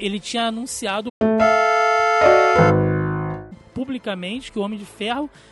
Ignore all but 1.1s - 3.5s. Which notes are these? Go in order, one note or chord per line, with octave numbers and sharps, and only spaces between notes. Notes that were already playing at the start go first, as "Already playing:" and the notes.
A3
A4 E5 F5
F#4 D5 D#5
G#1 B4